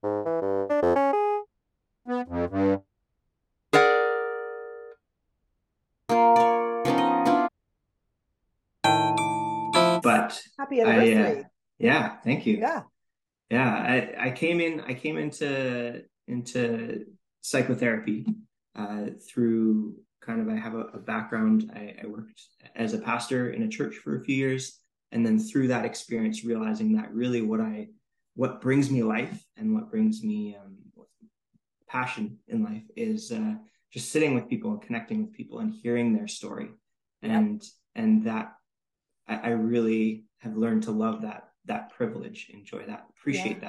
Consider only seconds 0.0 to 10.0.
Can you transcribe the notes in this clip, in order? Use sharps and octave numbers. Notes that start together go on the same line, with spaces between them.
G#2
E3
G2
D4
F2
C#4
G#4
B3
F2
G2
G#4 A#4 D5 F#5
A#3 F4
C#5 D5
F3 B3 C#4 D#4
D#5
B3 D4 E4 F4
A2 D#3 G5 A5
D6
F3 E4 D6